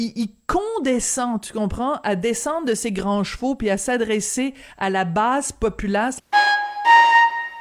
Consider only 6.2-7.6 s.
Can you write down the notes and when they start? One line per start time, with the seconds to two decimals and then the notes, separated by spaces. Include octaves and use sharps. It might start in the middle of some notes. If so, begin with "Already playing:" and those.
6.34 G#5
6.87 A#5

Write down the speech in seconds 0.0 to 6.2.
il, il condescend, tu comprends, à descendre de ses grands chevaux puis à s'adresser à la base populace,